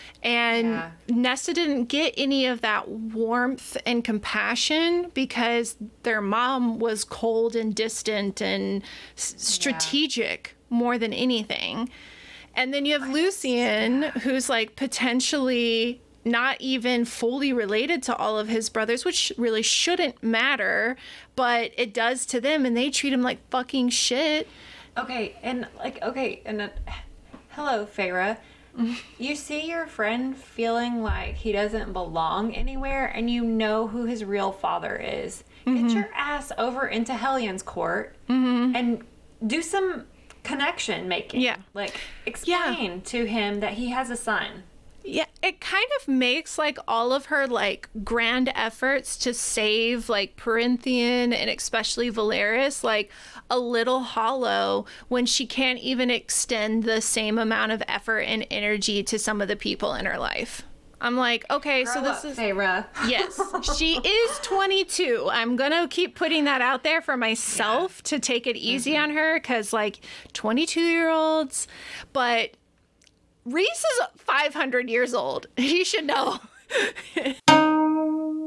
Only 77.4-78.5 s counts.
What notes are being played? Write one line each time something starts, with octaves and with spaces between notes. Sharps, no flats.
D#4